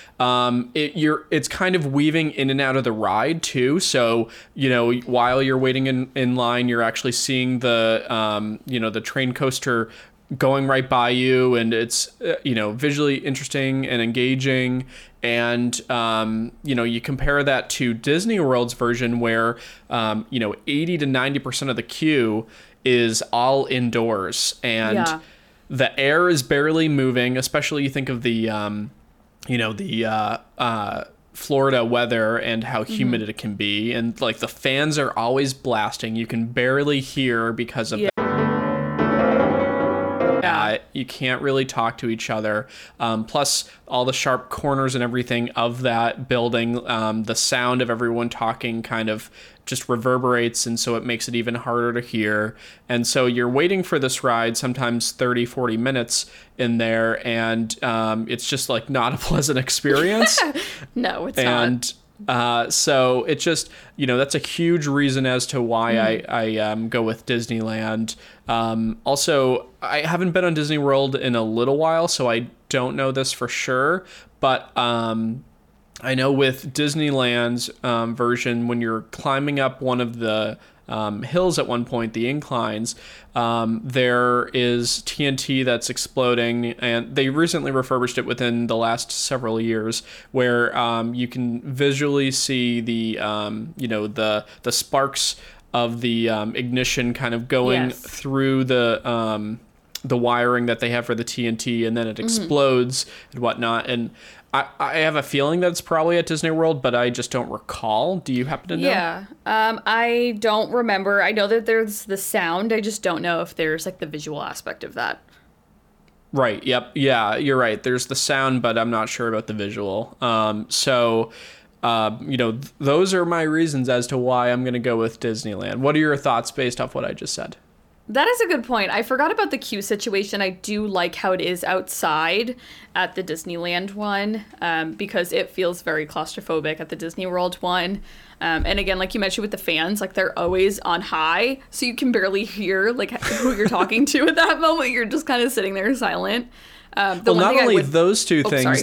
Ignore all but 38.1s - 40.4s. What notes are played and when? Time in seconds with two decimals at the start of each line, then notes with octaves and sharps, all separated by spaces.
38.17 G2 D3 A3 B3
38.38 A3 B3
38.58 D#2 D3
38.99 E2 C#3 E3 A3 B3
39.11 C#4
39.19 A#3 C4
39.31 C4
39.39 G2 D#3 B3 C#4
39.59 B3 C#4
39.80 G2 E3 B3 C#4
40.20 C#3 E3 A#3 C4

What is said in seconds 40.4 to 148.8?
that. You can't really talk to each other. Um, plus, all the sharp corners and everything of that building, um, the sound of everyone talking kind of just reverberates and so it makes it even harder to hear and so you're waiting for this ride sometimes 30 40 minutes in there and um, it's just like not a pleasant experience No, it's not. Uh, so it just you know that's a huge reason as to why I I um, go with Disneyland. Um, also, I haven't been on Disney World in a little while, so I don't know this for sure. But um, I know with Disneyland's um, version, when you're climbing up one of the um, hills at one point, the inclines, um, there is TNT that's exploding, and they recently refurbished it within the last several years, where um, you can visually see the um, you know the the sparks of the um, ignition kind of going Yes. through the um, the wiring that they have for the TNT, and then Mm-hmm. it explodes and whatnot. And I, I have a feeling that it's probably at Disney World, but I just don't recall. Do you happen to know? Yeah. Um, I don't remember. I know that there's the sound. I just don't know if there's like the visual aspect of that. Right. Yep. Yeah, you're right. There's the sound, but I'm not sure about the visual. Um, so, uh, you know, th- those are my reasons as to why I'm going to go with Disneyland. What are your thoughts based off what I just said? That is a good point. I forgot about the queue situation. I do like how it is outside at the Disneyland one um, because it feels very claustrophobic at the Disney World one. Um, and again, like you mentioned with the fans, like they're always on high, so you can barely hear like who you're talking to at that moment. You're just kind of sitting there silent. Um, the well, not only would- those two Oh, things, sorry.